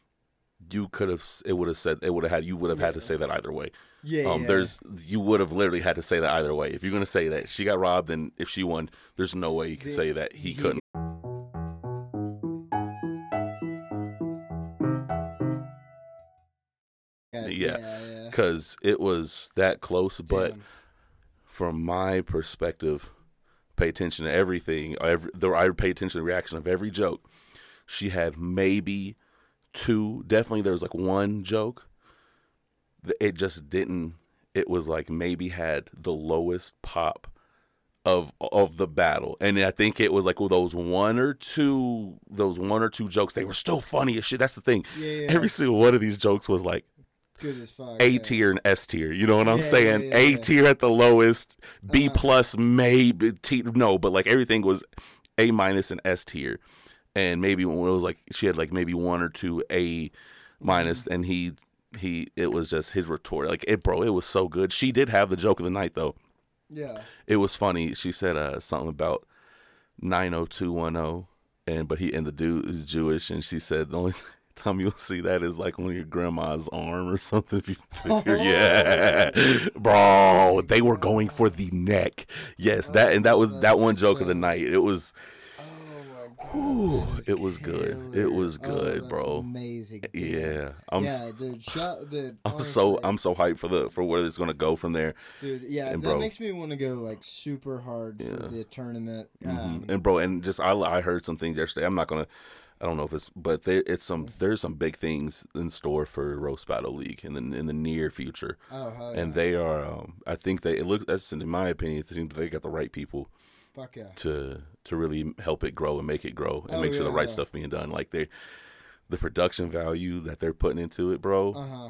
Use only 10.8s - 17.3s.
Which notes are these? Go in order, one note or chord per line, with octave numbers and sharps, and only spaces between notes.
E2
B2
E2
B2
G#2
E3
G#2 F#5 G#5
E3
G#2 E5 F#5
E3
G#2
E3
E2
C3 D#3
E2 E5 F#5
C3 D#3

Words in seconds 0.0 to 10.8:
you could have. It would have said it would have had. You would have had to say that either way. yeah, Um, yeah. there's you would have literally had to say that either way. If you're gonna say that she got robbed, then if she won, there's no way you can The- say that he, he couldn't.